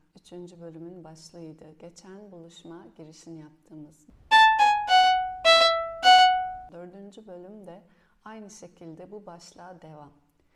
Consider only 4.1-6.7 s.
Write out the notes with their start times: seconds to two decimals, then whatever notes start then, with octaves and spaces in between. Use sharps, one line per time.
4.32 A5
4.59 G#5
4.88 F#5
5.46 E5
6.03 F#5